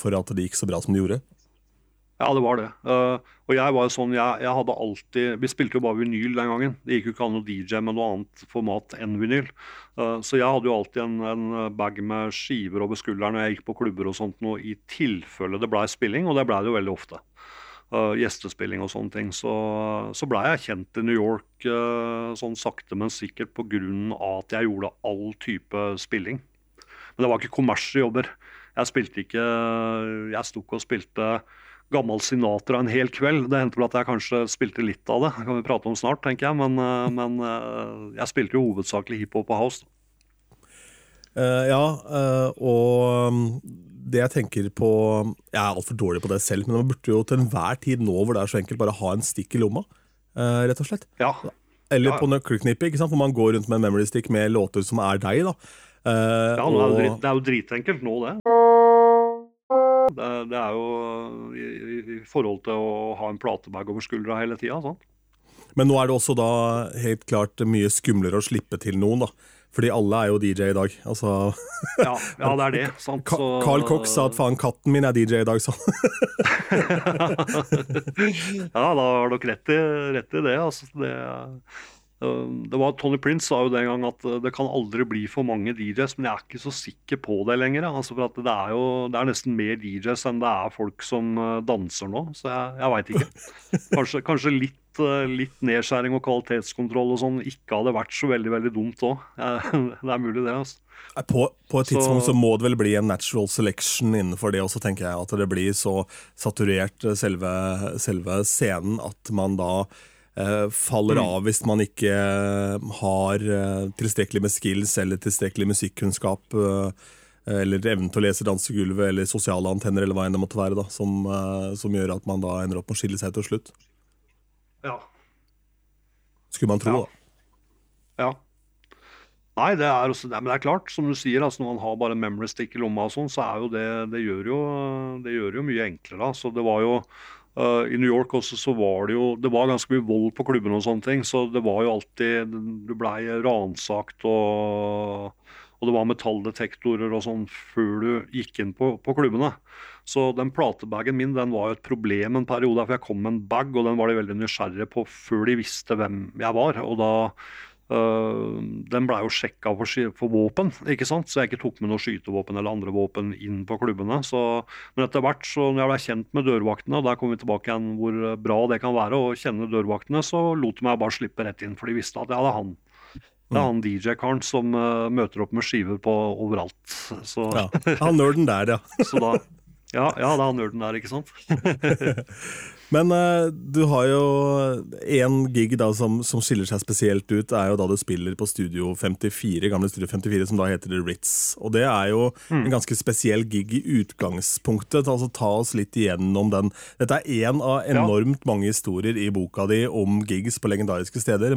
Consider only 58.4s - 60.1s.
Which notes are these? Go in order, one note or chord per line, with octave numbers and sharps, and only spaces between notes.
A#3
C4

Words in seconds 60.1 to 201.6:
Det, det er jo i, i, forhold til å ha en platebag over skuldra hele tida. Sånn. Men nå er det også da helt klart mye skumlere å slippe til noen, da. Fordi alle er jo DJ i dag. Altså ja, ja, det er det. Sant, så... Carl Cox sa at faen, katten min er DJ i dag, sa ja, da har dere rett, rett i, det. Altså, det det var Tony Prince sa jo den gang at eh, det kan aldri bli for mange DJs, men jeg er ikke så sikker på det lenger. Altså for det er jo det er nesten mer DJs enn det er folk som eh, danser nå, så jeg, jeg veit ikke. Kanskje, kanskje litt, eh, litt, nedskjæring og kvalitetskontroll og sånn ikke hadde vært så veldig veldig dumt òg. Det er mulig, det. altså. På, på, et tidspunkt så, så, må det vel bli en natural selection innenfor det også, tenker jeg. At det blir så saturert, selve, selve scenen, at man da Eh, faller mm. av hvis man ikke eh, har eh, tilstrekkelig med skills eller tilstrekkelig musikkunnskap. Eller evnen til å lese dansegulvet eller sosiale antenner eller hva enn det måtte være. Da, som, som, gjør at man da ender opp med å skille seg til slutt. Ja. Skulle man tro, ja. da. Ja. Nei, det er, også, men det er klart, som du sier, altså når man har bare memory stick i lomma, og sånn, så er jo det, det, gjør jo, det gjør jo mye enklere. Da. Så det var jo Uh, I New York også så var det jo Det var ganske mye vold på klubbene og sånne ting, så det var jo alltid Du blei ransakt og, og det var metalldetektorer og sånn før du gikk inn på, på klubbene. Så den platebagen min den var jo et problem en periode, for jeg kom med en bag, og den var de veldig nysgjerrige på før de visste hvem jeg var. og da Uh, den blei jo sjekka for, for, våpen, ikke sant? så jeg ikke tok med noe skytevåpen eller andre våpen inn på klubbene. Så, men etter hvert, så når jeg ble kjent med dørvaktene, og der kommer vi tilbake igjen hvor bra det kan være å kjenne dørvaktene, så lot de meg bare slippe rett inn, for de visste at ja, det er han. Det er han DJ-karen som uh, møter opp med skiver på overalt. Så, ja, han nerden der, ja. så da, ja, ja, det er han nerden der, ikke sant. Men uh, du har jo én gig da som, som, skiller seg spesielt ut, er jo da du spiller på Studio 54, gamle Studio 54, som da heter The Ritz. Og det er jo mm. en ganske spesiell gig i utgangspunktet. altså Ta oss litt igjennom den. Dette er én av enormt mange historier i boka di om gigs på legendariske steder,